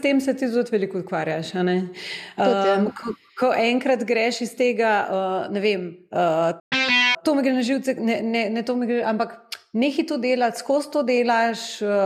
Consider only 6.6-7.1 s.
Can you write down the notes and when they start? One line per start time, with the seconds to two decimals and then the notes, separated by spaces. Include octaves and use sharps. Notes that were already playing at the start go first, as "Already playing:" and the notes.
6.74 C4
6.89 B3